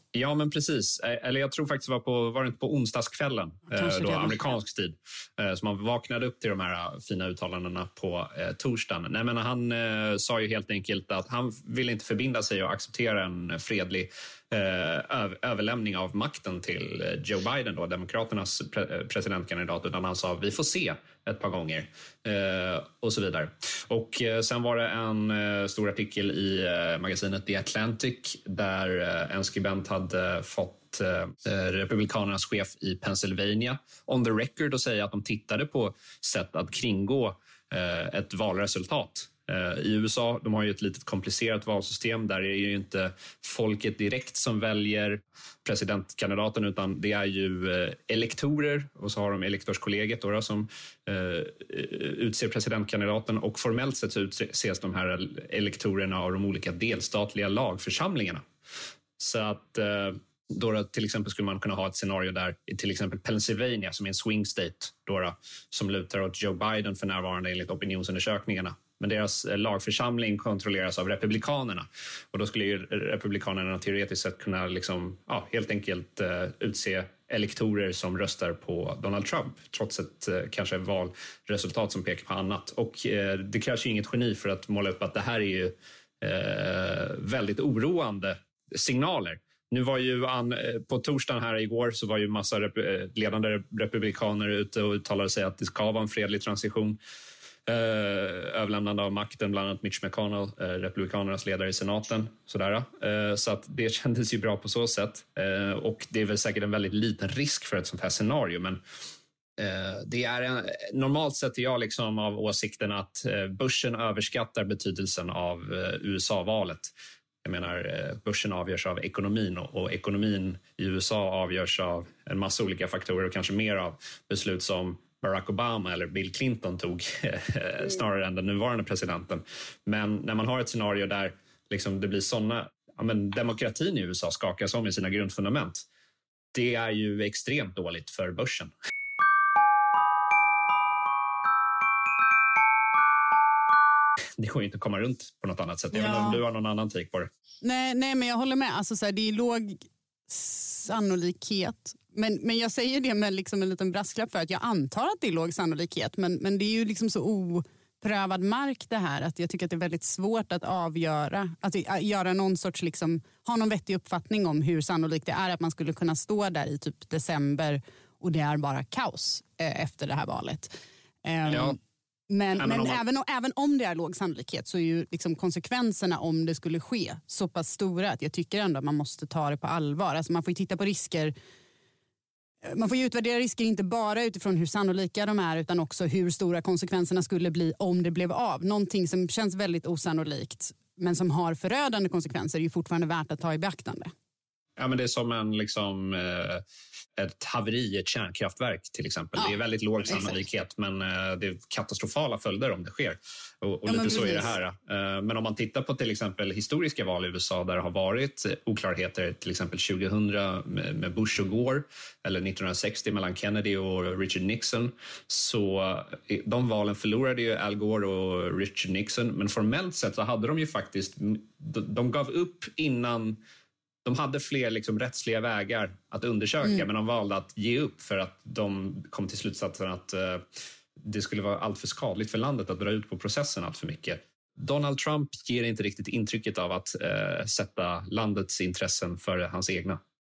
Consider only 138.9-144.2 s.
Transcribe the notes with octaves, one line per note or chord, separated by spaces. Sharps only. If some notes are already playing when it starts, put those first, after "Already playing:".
Already playing: C#7
D6 G6
G#5
B5 D#6
G#5 D7
B5 D#6
C#6
E6 G6
C#6 D7
D#7
E6 G6
D7
A5 C#7
D6 F#6
A5
D6 F#6